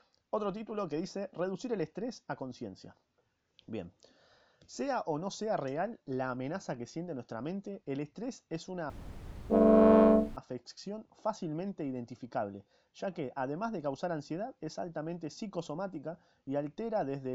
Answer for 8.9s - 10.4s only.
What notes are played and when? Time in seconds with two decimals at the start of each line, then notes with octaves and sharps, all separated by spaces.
9.51 G2 A3